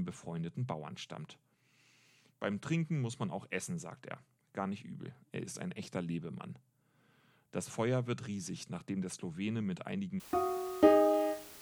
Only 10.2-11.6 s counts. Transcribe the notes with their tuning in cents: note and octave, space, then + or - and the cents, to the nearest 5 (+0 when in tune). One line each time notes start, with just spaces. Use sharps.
F#4 +0 F5 +0 D#6 +0
D#4 +0 G#4 -30